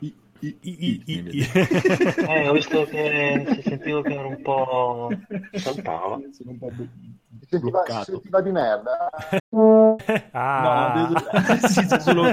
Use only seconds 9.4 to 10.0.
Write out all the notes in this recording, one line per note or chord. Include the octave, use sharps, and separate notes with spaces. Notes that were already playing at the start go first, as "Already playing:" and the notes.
A3